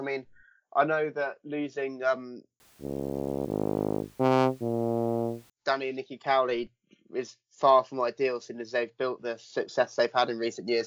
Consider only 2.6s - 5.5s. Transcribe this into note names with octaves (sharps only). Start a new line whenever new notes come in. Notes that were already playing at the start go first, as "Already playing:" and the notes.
C#2
G#1
C3
A#2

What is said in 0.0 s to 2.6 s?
I mean, I know that losing um,